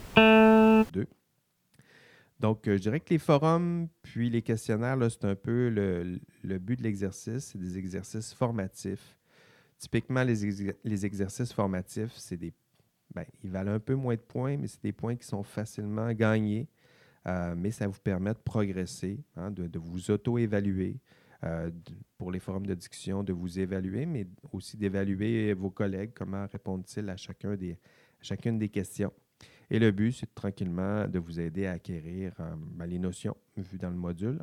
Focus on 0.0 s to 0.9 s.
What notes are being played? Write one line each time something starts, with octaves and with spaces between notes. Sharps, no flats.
A3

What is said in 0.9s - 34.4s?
2. Donc, euh, je dirais que les forums puis les questionnaires, c'est un peu le but de l'exercice. C'est des exercices formatifs. Typiquement, les, exer- les exercices formatifs, c'est des. ben, ils valent un peu moins de points, mais c'est des points qui sont facilement gagnés. Euh, mais ça vous permet de progresser, hein, de, vous auto-évaluer. euh, pour les forums de discussion, de vous évaluer, mais aussi d'évaluer vos collègues, comment répondent-ils à, des, chacune des questions. Et le but, c'est tranquillement de vous aider à acquérir euh, ben, les notions vues dans le module